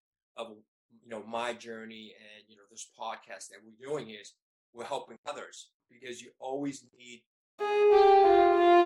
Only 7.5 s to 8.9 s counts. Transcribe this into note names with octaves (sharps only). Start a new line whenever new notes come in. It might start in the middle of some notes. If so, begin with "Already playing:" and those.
G#4
G4
F4
F4